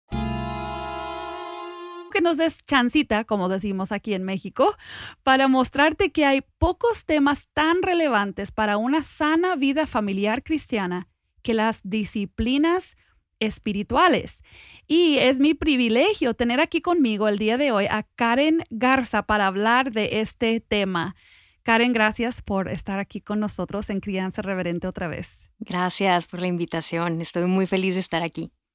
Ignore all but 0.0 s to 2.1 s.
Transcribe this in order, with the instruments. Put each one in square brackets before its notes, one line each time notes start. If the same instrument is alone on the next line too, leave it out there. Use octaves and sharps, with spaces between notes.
[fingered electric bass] C2 A3 [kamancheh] E4 [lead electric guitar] F4 [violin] G#4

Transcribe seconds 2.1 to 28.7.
que nos des chancita, como decimos aquí en México, para mostrarte que hay pocos temas tan relevantes para una sana vida familiar cristiana que las disciplinas espirituales. Y es mi privilegio tener aquí conmigo el día de hoy a Karen Garza para hablar de este tema. Karen, gracias por estar aquí con nosotros en Crianza Reverente otra vez. Gracias por la invitación. Estoy muy feliz de estar aquí.